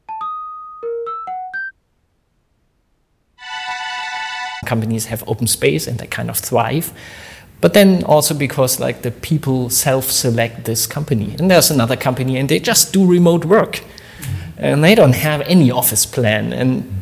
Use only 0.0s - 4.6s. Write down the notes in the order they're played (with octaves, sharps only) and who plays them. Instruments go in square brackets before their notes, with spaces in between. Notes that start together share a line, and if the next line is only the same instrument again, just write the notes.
[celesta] A5
D#6
A#4
E6
F#5
G6
[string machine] F#5 A5 B5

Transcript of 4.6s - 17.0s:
companies have open space and they kind of thrive. But then also because like the people self-select this company. And there's another company and they just do remote work. and they don't have any office plan, and